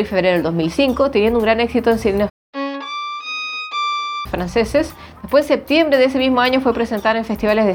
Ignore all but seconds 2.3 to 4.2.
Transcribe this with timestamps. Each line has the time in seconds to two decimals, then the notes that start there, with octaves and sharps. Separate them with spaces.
2.54 C#4
2.84 D6
3.23 D#6
3.72 D6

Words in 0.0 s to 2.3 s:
y febrero del 2005, teniendo un gran éxito en cines